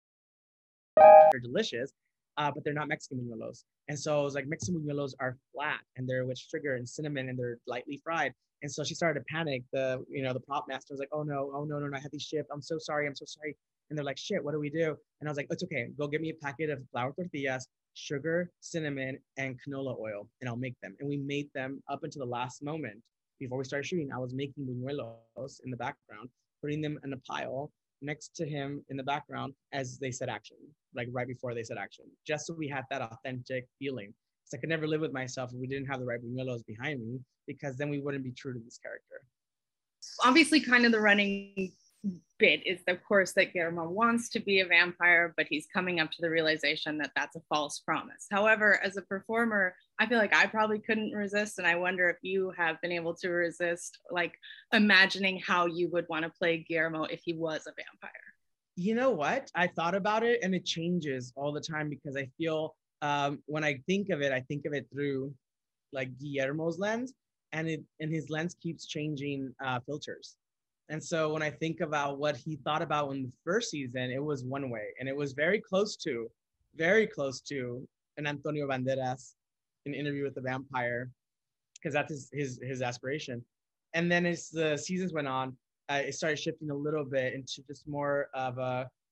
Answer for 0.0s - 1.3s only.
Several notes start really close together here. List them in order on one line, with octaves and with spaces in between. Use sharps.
D#5 G5 G#5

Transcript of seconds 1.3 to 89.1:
are delicious, uh, but they're not Mexican buñuelos. And so it was like Mexican buñuelos are flat and they're with sugar and cinnamon and they're lightly fried. And so she started to panic. The, you know, the prop master was like, oh no, oh no, no, no, I had these shipped. I'm so sorry. I'm so sorry. And they're like, shit, what do we do? And I was like, it's okay. Go get me a packet of flour tortillas, sugar, cinnamon, and canola oil, and I'll make them. And we made them up until the last moment before we started shooting. I was making buñuelos in the background, putting them in a pile next to him in the background as they said action, like right before they said action, just so we had that authentic feeling. Because I could never live with myself if we didn't have the right buñuelos behind me, because then we wouldn't be true to this character. Obviously, kind of the running bit is of course that Guillermo wants to be a vampire, but he's coming up to the realization that that's a false promise. However, as a performer, I feel like I probably couldn't resist, and I wonder if you have been able to resist, like imagining how you would want to play Guillermo if he was a vampire. You know what? I thought about it, and it changes all the time because I feel um, when I think of it, I think of it through like Guillermo's lens, and it and his lens keeps changing uh, filters. And so when I think about what he thought about in the first season, it was one way, and it was very close to, very close to an Antonio Banderas, an interview with the vampire, because that's his, his his aspiration. And then as the seasons went on, uh, it started shifting a little bit into just more of a